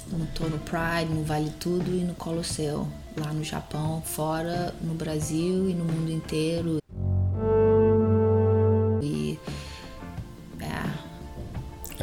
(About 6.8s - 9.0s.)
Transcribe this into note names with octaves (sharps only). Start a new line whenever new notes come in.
F#1
G1 A3
G2 A3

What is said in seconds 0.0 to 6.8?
Lutou no Pride, no Vale Tudo e no Colosseu. Lá no Japão, fora, no Brasil e no mundo inteiro.